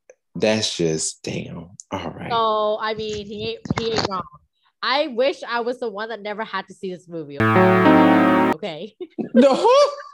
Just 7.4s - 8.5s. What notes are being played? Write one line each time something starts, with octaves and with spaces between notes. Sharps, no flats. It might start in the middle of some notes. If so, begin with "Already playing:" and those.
Already playing: A2
F#3
C4 D#4